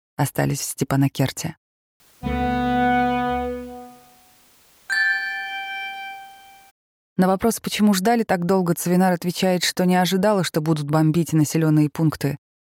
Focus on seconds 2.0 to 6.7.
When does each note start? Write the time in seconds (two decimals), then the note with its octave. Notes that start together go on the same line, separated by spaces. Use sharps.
2.23 C#2 A3 B3
4.90 G5 G6 A6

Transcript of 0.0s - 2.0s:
остались в Степанакерте.